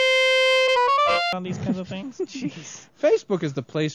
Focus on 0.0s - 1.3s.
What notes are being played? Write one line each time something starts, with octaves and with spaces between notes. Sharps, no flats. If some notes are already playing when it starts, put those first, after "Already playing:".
Already playing: C5
C5
B4
C#5
D5
C5 D5 F5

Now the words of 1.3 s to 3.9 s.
on these kinds of things? Jeez. Facebook is the place